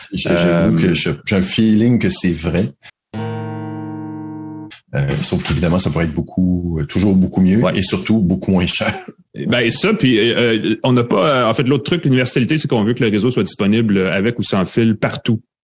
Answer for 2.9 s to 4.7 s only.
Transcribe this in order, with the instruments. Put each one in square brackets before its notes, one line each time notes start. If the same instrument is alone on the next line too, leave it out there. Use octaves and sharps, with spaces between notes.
[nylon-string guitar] A2 D#3